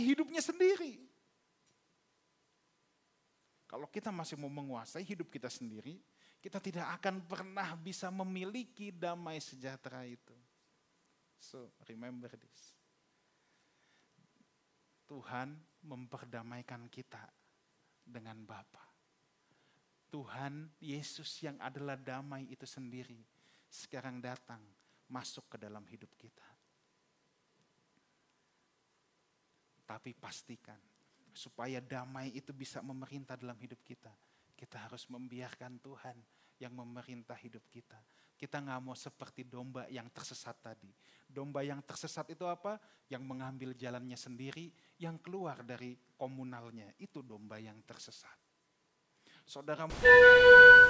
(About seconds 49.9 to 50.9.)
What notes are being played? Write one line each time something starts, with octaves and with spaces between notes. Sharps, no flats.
B4 A6
F#6